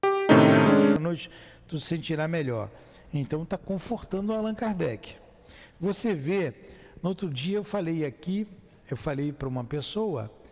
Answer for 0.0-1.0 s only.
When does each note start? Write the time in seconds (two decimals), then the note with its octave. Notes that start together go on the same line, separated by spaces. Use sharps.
0.03 G4
0.29 A2 C3 D#3 A3 C#4 D#4
0.66 G#3 C#4 D4